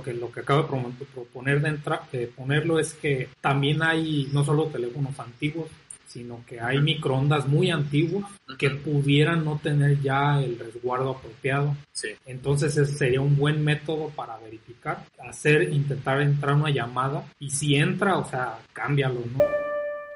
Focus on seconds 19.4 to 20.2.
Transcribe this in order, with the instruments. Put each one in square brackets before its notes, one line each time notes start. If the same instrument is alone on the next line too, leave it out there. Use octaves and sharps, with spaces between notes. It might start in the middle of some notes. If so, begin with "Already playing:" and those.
Already playing: [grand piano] D5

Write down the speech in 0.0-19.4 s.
que, lo que acabo de proponer de, de ponerlo es que también hay no solo teléfonos antiguos, sino que hay microondas muy antiguos que pudieran no tener ya el resguardo apropiado. Sí. Entonces ese sería un buen método para verificar, hacer, intentar entrar una llamada y si entra, o sea, cámbialo, ¿no?